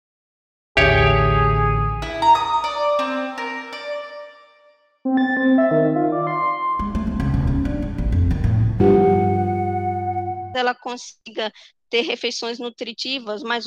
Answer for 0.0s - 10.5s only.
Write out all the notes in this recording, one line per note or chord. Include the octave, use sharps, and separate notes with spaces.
A1 D#2 D3 G4 G#4 C#5
E4
A#5
D#6
D5
C4
A#4
D5
C4
A6
C4
E5
D#3
F4
D5
C6
G#3
A3
C4
C#2
D#1
C#4
D4
G#2
A1
F2
D#3
A2
G2 F3 G4 F#5